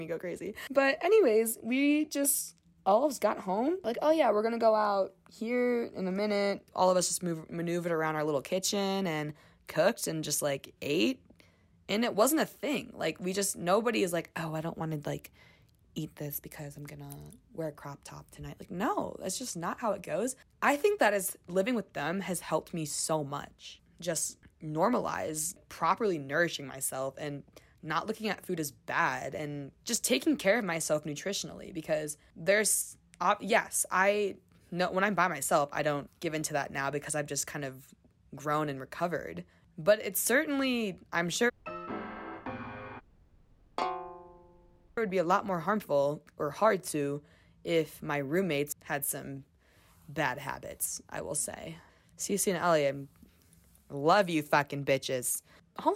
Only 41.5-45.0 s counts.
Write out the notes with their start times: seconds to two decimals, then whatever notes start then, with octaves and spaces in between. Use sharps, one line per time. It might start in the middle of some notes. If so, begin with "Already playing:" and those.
41.66 F3 D#5 E6 E7
41.88 G#1 C#2 G3 A3 E4 F#5
42.46 D#2 G#2 B2 C4
43.78 F3 F#4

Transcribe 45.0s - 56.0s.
it would be a lot more harmful or hard to if my roommates had some bad habits i will say. Cece and ellie. I love you fucking bitches. All